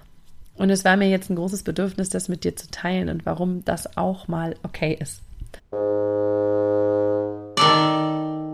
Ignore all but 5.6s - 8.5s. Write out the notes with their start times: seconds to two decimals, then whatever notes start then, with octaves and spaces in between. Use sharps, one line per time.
5.73 G#2
7.57 D#3 A4 D5